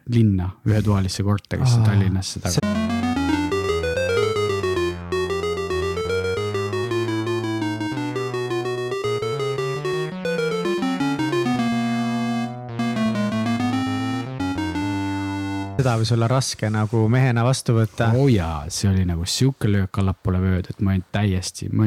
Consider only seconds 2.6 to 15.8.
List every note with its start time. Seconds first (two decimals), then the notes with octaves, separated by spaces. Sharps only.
2.62 F#2 G#3
2.75 F2 A3
2.88 F#2 A#3
3.03 B3
3.16 E2 C#4
3.29 D#4
3.33 F2 D4
3.52 F#2 G4
3.65 G4
3.69 E2 G#4
3.83 B4
3.96 F#2 C5
4.09 A#4
4.16 A2 G#4
4.23 G#2 A4
4.36 G#2 G#4
4.49 G2 G4
4.63 F#2 F#4
4.76 F2 F4
5.12 F#4
5.30 G4
5.43 G#4
5.57 G4
5.70 E2 F#4
5.83 F2 G4
5.97 A4
6.05 F2
6.09 F#2 A#4
6.24 A#4
6.37 G#2 G#4
6.54 G4
6.73 F#4
6.83 A#2
6.91 A2 F4
7.08 E4
7.26 F4
7.44 E4
7.62 D#4
7.80 D#4
7.92 C3
7.97 B2 D4
8.16 G4
8.34 F#4
8.50 F4
8.65 F#4
8.78 F#4
8.91 G4
9.04 A#2 G#4
9.22 A#2 A4
9.33 C#3
9.40 C3 G#4
9.58 C#3 G4
9.76 D3
9.85 F#4
9.93 D#3
10.12 F#3
10.25 F3 B4
10.38 E3 A#4
10.51 F3 A4
10.65 G3 F4
10.78 G3
10.82 F#3 C4
11.00 D3 C#4
11.19 C3 D#4
11.28 C#3
11.32 C3 F4
11.46 B3
11.54 B2 A#3
11.72 B2
12.69 A#2
12.79 B2 A#3
12.96 A3
13.06 A#2
13.15 G#3
13.33 A2 A3
13.46 A#3
13.59 G#2 B3
13.68 A2
13.73 G#2 C4
13.86 G#2
13.99 A2
14.13 A#2
14.26 C3
14.40 F#2 C#4
14.55 F#2 D#4
14.67 F2
14.75 D4
14.82 G#2
14.94 G2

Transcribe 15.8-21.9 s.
seda võis olla raske nagu mehena vastu võtta. oo oh jaa, see oli nagu sihuke löök allapoole vööd, et ma olin täiesti, ma